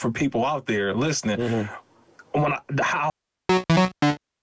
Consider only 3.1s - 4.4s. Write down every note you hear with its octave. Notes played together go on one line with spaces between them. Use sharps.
F#3
E3
F#3
D3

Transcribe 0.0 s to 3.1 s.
for people out there listening, mm-hmm when I, how